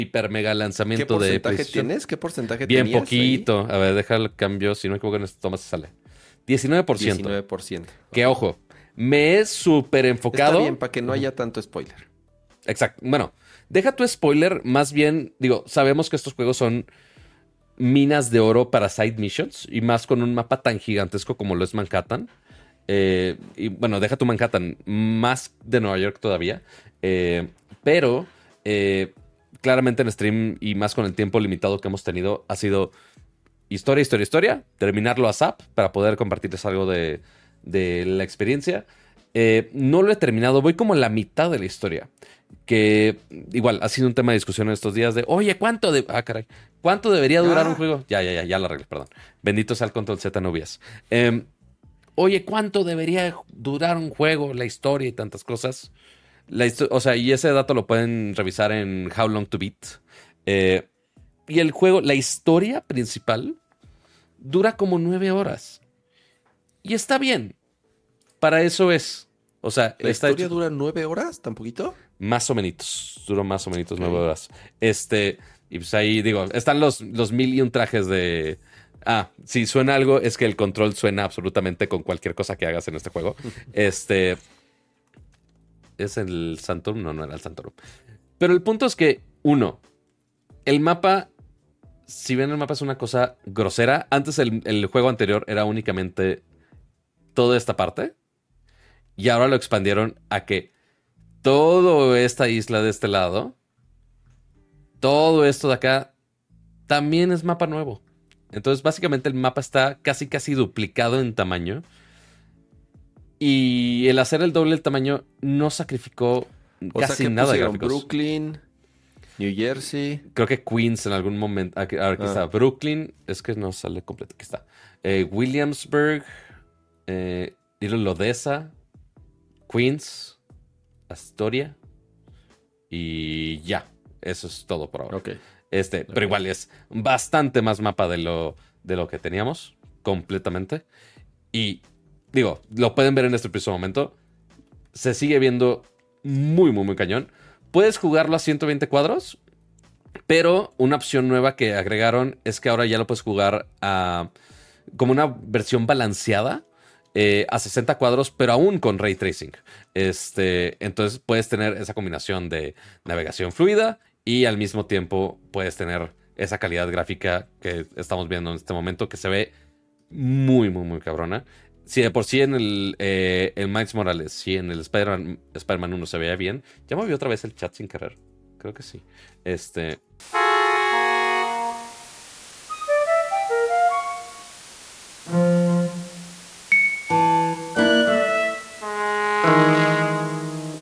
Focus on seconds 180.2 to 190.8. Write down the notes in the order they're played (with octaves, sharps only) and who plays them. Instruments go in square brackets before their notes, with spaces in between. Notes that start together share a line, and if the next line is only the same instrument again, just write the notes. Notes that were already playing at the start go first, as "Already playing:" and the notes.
[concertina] F4 A4 [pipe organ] F#4 G#4
[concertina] A#3
[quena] D#6
D5
E5
G5
A#4
F5
C#6
[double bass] F3
[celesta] C#7
[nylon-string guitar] E3 [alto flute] A5
[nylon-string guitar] A#3 E4 [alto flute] D5 [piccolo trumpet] F#6
[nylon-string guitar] A3 [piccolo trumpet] E5
[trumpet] G#3
[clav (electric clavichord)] D#3 E3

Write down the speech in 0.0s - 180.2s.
hiper mega lanzamiento de ¿Qué porcentaje tienes? ¿Qué porcentaje Bien poquito. A ver, deja el cambio. Si no me equivoco, en esto más sale. 19%. 19%. Que ojo, me he súper enfocado. Está bien, para que no haya tanto spoiler. Exacto. Bueno, deja tu spoiler. Más bien, digo, sabemos que estos juegos son minas de oro para side missions y más con un mapa tan gigantesco como lo es Manhattan. Eh, y bueno, deja tu Manhattan, más de Nueva York todavía. Eh, pero eh, claramente en stream y más con el tiempo limitado que hemos tenido, ha sido historia, historia, historia, terminarlo a SAP para poder compartirles algo de, la experiencia. No lo he terminado, voy como en la mitad de la historia. Que igual ha sido un tema de discusión en estos días de, oye, ¿cuánto de... Ah, caray. ¿Cuánto debería durar un ah. juego? Ya, ya, ya, ya la arreglé, perdón. Bendito sea el control Z novias. Oye, ¿cuánto debería durar un juego, la historia y tantas cosas? o sea, y ese dato lo pueden revisar en How Long to Beat. Eh, y el juego, la historia principal, dura como nueve horas. Y está bien. Para eso es. O sea, ¿la historia dura nueve horas? ¿Tan poquito? Más o menos. Duró más o menos nueve horas. Este. Y pues ahí digo, están los, los mil y un trajes de. Ah, si suena algo, es que el control suena absolutamente con cualquier cosa que hagas en este juego. Este es el Santorum. No, no era el Santorum. Pero el punto es que, uno, el mapa, si bien el mapa es una cosa grosera, antes el, juego anterior era únicamente toda esta parte. Y ahora lo expandieron a que toda esta isla de este lado, todo esto de acá, también es mapa nuevo. Entonces, básicamente el mapa está casi casi duplicado en tamaño. Y el hacer el doble del tamaño no sacrificó casi nada de gráficos. Brooklyn, New Jersey. Creo que Queens en algún momento. Aquí, aquí está. Ah. Brooklyn. Es que no sale completo. Aquí está. Eh, Williamsburg. Eh, Little Odessa. Queens. Astoria. Y ya. Eso es todo por ahora. Este, pero igual es bastante más mapa de lo, de lo que teníamos. Completamente. Y digo, lo pueden ver en este preciso momento. Se sigue viendo muy, muy, muy cañón. Puedes jugarlo a 120 cuadros, pero una opción nueva que agregaron es que ahora ya lo puedes jugar a como una versión balanceada. Eh, a 60 cuadros, pero aún con ray tracing. Este, entonces puedes tener esa combinación de navegación fluida y al mismo tiempo puedes tener esa calidad gráfica que estamos viendo en este momento que se ve muy, muy, muy cabrona. Si de por sí en el, eh, Miles Morales, sí en el Spider-Man 1 se veía bien. Ya me vi otra vez el chat sin querer. Creo que sí. Este,